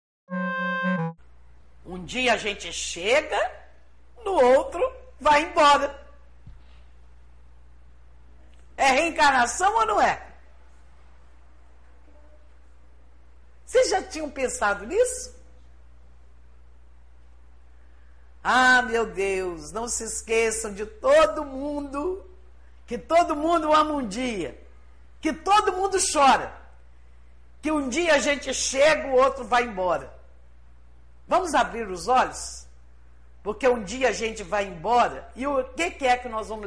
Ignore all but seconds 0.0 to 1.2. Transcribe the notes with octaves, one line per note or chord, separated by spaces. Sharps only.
F#3 C5
F#3
F#3
E3